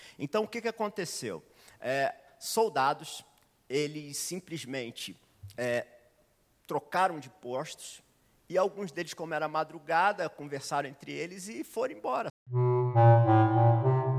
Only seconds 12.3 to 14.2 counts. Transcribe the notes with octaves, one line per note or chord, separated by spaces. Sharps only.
B2
A#2
A2
A#2
C3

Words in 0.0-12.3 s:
Então, o que, que aconteceu? É, soldados, eles simplesmente é, trocaram de postos, e alguns deles, como era madrugada, conversaram entre eles e foram embora.